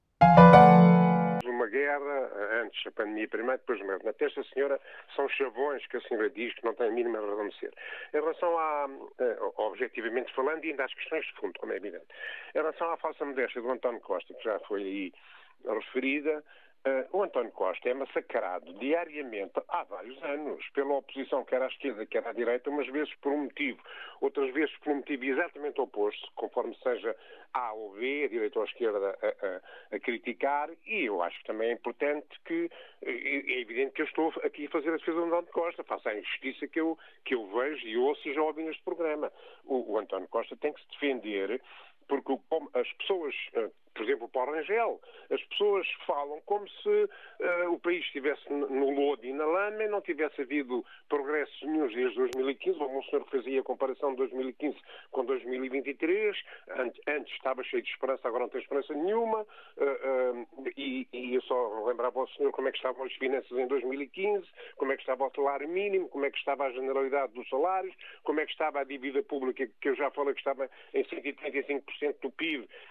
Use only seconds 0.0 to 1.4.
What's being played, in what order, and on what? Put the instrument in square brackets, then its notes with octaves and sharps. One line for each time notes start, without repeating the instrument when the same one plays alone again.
[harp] F3 [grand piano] F5 G#5
[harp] F3 [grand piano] B4 D5
[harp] A3 [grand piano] D5 F#5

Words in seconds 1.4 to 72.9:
de uma guerra, antes da pandemia primeiro, depois de uma guerra. Até esta senhora são chavões que a senhora diz que não tem a mínima razão de ser. Em relação a, eh, objetivamente falando, e ainda às questões de fundo, como é evidente, em relação à falsa modéstia do António Costa, que já já foi aí referida, Uh, o António Costa é massacrado diariamente há vários anos pela oposição, quer à esquerda, quer à direita, umas vezes por um motivo, outras vezes por um motivo exatamente oposto, conforme seja A ou B, a direita ou a esquerda a, a, a criticar, e eu acho que também é importante que, é, é evidente que eu estou aqui a fazer a defesa do António Costa, faça a injustiça que eu, que eu vejo e ouço e já ouvi neste programa. O, o António Costa tem que se defender porque as pessoas, eh, por exemplo, o Paulo Rangel, as pessoas falam como se uh, o país estivesse no lodo e na lama e não tivesse havido progressos nenhum desde 2015. O senhor fazia a comparação de 2015 com 2023. Antes, antes, estava cheio de esperança, agora não tem esperança nenhuma. Uh, uh, e, e, eu só lembrava ao senhor como é que estavam as finanças em 2015, como é que estava o salário mínimo, como é que estava a generalidade dos salários, como é que estava a dívida pública, que eu já falei que estava em 135% do PIB